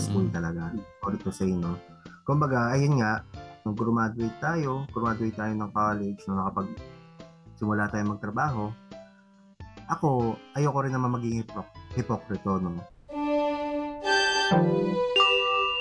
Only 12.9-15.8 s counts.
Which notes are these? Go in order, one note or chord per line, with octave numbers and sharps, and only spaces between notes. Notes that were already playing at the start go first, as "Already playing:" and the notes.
D4
G4 A5 G6
D#3 F3 G3 B4
G4 D6 F7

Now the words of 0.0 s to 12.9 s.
school talaga. Sorry to say, no? Kumbaga, ayun nga, nung graduate tayo, graduate tayo ng college, nung nakapag simula tayo magtrabaho, ako, ayoko rin naman maging hipok hipokrito, no?